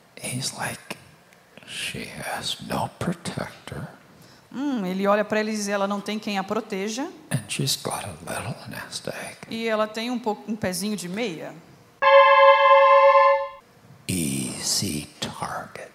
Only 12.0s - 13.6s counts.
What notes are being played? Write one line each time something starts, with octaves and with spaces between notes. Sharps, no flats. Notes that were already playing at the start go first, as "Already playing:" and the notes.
C#5 A5 C6